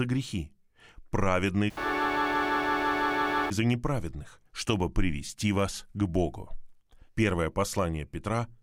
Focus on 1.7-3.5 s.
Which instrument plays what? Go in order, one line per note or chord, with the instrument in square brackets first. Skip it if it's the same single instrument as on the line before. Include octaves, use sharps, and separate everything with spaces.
[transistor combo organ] D4 E4 F#4 G#4 A4 C#5